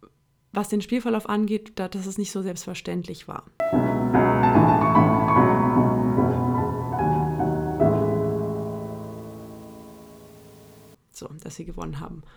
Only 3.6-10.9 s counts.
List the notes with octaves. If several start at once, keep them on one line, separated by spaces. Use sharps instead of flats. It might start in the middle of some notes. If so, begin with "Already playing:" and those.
Already playing: E5
C#2 B2 F#3
C#2 B2 F#3
A5
A1 A2 E3 G#5
A5
C#6
A1 A2 E3 B5
C#6
C#2 B2 F#3 B5
C#2 B2 F#3
F#1 E2 B2 B5
B5
F#1 E2 B2 A5
F#5
D#2 D#3 F#3 G#5
D#2 D#3 F#3 F#5
A1 A2 E3 G#3 E5